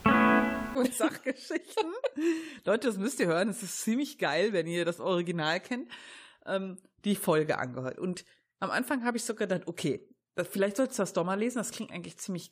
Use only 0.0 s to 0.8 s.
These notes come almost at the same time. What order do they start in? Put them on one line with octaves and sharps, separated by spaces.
A3 C#4 B3 E4